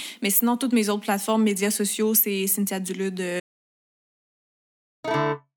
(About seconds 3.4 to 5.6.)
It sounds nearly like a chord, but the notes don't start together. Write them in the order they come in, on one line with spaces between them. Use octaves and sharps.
D#4 A3 E4 D3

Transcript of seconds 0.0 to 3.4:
Mais sinon, toutes mes autres plateformes, médias sociaux, c'est Cynthia Dulude,